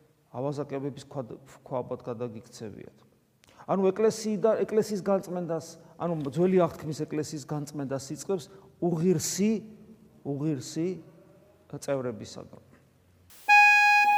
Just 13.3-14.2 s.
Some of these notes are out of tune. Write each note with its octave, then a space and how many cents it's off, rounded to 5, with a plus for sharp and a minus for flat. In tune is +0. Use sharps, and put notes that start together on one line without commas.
G#5 -5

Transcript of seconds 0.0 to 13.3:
ავაზაკებების ქვაბად გადაგიქცევიათ. ანუ ეკლესიიდან ეკლესიის განწმენდას, ანუ ძველი აღთქმის ეკლესიის განწმენდას იწყებს უღირსი უღირსი წევრებისაგან.